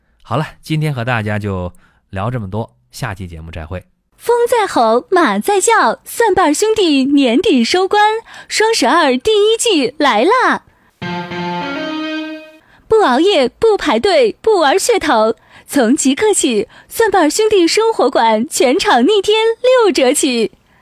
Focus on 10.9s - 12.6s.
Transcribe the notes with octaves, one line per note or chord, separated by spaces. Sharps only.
F3
F3
C#4
D#4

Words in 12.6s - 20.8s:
不熬夜，不排队，不玩噱头，从即刻起，蒜瓣兄弟生活馆全场逆天六折起！